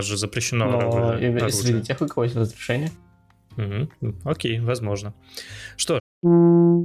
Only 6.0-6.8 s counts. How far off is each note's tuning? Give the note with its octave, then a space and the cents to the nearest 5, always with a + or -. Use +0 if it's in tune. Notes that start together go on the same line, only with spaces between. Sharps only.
F3 -40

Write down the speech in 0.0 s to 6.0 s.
же запрещено Но среди тех, у кого есть разрешение. Угу. Окей, возможно. Что